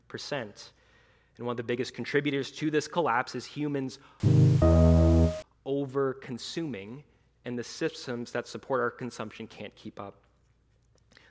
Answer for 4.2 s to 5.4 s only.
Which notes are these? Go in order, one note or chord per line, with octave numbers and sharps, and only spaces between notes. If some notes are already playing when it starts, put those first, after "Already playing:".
G#2 C3 D#3
E2 D#5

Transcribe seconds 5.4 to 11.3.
over consuming, and the systems that support our consumption can't keep up.